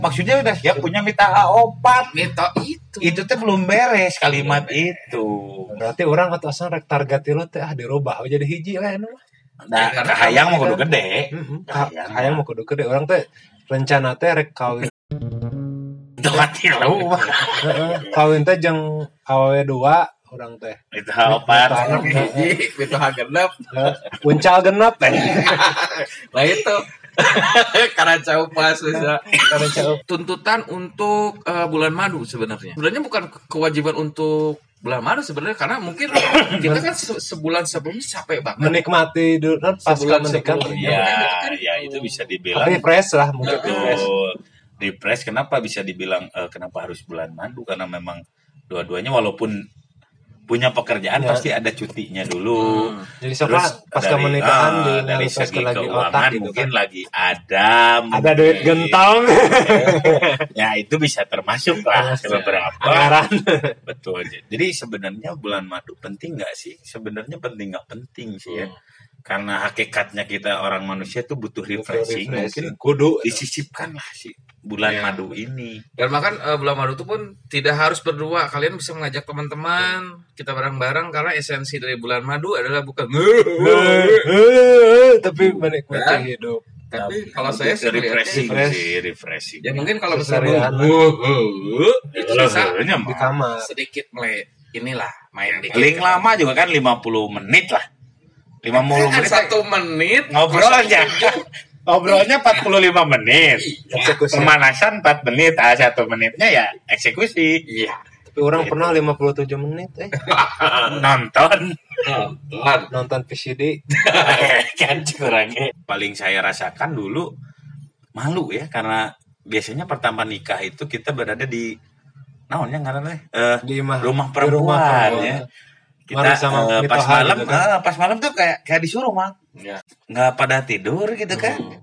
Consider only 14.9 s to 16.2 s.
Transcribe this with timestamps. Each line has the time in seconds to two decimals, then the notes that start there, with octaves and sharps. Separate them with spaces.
15.11 D3
15.21 A#2
15.32 A#2
15.42 A#2
15.52 C#3